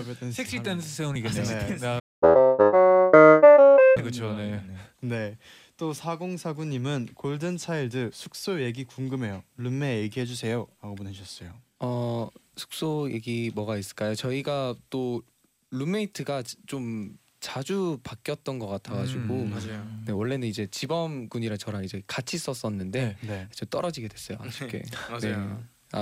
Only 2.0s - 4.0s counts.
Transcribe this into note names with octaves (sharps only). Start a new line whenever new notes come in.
E2
C3
G#2
F#3
D#3
D4
C#4
C5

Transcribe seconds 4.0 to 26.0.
그렇죠. 네. 네. 또 4049님은 골든 차일드 숙소 얘기 궁금해요. 룸메 얘기해 주세요. 하고 보내주셨어요. 어 숙소 얘기 뭐가 있을까요? 저희가 또 룸메이트가 좀 자주 바뀌었던 것 같아가지고 음, 맞아요. 네, 원래는 이제 지범 군이랑 저랑 이제 같이 썼었는데 네. 네. 이제 떨어지게 됐어요 아쉽게. 맞아요. 네. 아,